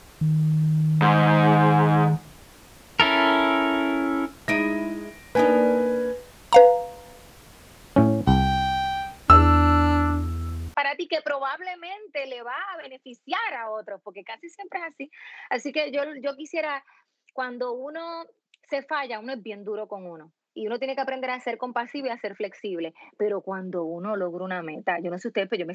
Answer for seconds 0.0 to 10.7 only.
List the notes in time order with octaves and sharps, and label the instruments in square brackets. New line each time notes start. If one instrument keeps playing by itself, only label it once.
[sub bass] D#3
[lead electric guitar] G#2
[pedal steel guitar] C#4 E4 A4 A#4
[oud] G#3 D#4 E4 [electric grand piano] A#6 D7 D#7
[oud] A#3 D4 D#4 [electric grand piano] B4 G#5
[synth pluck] B4 F5 A#5
[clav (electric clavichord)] A2 C#4
[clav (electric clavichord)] C2 [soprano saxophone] G5
[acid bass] E2 [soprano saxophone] D4 [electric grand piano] E6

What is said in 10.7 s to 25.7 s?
para ti que probablemente le va a beneficiar a otros, porque casi siempre es así. Así que yo, yo quisiera, cuando uno se falla, uno es bien duro con uno. Y uno tiene que aprender a ser compasivo y a ser flexible. Pero cuando uno logra una meta, yo no sé ustedes, pero yo me